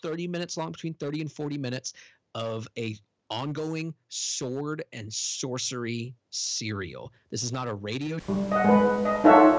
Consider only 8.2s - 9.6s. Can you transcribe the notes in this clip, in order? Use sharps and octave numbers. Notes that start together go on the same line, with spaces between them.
G3
D#5 F#5
G#3 B4
D#5
D#4 F4 A4 C#5 E5 F#5